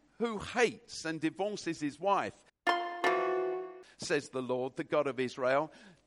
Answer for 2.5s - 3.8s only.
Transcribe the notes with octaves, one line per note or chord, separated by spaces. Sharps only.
F4 C6
E3 F3 F#4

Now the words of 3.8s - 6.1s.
says the Lord, the God of Israel,